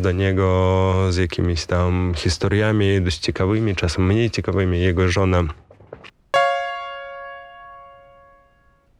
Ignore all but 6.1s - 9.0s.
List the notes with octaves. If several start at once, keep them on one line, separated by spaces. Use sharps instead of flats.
C#5 F5